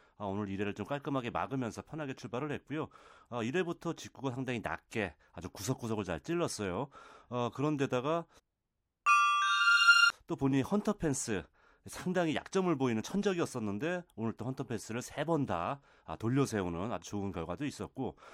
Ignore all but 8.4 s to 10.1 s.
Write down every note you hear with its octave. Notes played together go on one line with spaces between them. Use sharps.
D6 F6 D#7
F6 G6